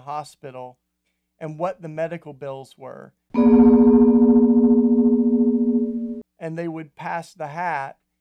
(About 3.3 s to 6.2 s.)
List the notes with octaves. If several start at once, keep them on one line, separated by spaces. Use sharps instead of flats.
A#3 B3 G#4 D5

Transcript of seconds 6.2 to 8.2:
and they would pass the hat.